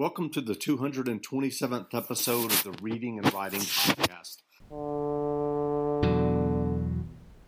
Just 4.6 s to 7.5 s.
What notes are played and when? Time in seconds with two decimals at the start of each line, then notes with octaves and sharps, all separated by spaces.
4.73 D3
6.02 E2 B2 F#3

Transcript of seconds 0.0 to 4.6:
Welcome to the 227th episode of the Reading and Writing Podcast.